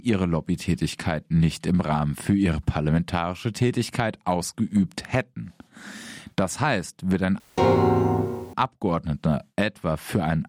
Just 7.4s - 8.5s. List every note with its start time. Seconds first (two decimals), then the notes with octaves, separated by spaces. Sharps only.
7.57 E2 G#2 C3 A#3 F#4 A#4